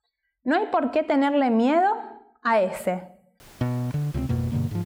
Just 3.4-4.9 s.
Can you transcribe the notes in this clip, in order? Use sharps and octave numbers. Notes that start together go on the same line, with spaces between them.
B2
D3
C#2 C3 E3 C4
G#1 F2 B2 A#3
G2 B2 D3 A#3
G#2 F3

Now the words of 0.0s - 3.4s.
no hay por qué tenerle miedo a ese.